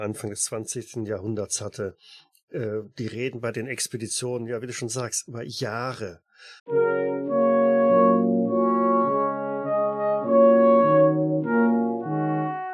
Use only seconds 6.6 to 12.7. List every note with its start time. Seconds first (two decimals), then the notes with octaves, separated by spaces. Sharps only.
6.69 C#3 F#3 C#4 A#4
7.28 C#3 F#3 A#3 C#5
7.88 A#2 F#3 A#3 C#4
8.46 A#2 F#3 C#4 C#5
9.05 C#3 G#3 C#4
9.65 C#3 G#3 C#4 D#5
9.95 D#5
10.24 A#2 F#3 C#4 C#5
10.83 D#3 F#3 C#4
11.43 A#2 F#3 A#3 C#4 A#4
12.01 D#3 G#3 C#4 F#4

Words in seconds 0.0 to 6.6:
Anfang des 20. Jahrhunderts hatte. Äh, die reden bei den Expeditionen, ja, wie du schon sagst, über Jahre.